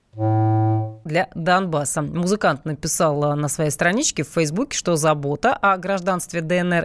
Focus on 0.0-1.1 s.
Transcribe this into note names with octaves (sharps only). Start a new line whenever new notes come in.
A2